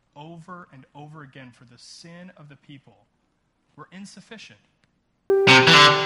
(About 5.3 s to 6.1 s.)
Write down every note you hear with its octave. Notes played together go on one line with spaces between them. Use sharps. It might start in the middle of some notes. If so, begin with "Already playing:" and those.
Already playing: G4
C3
E3
D3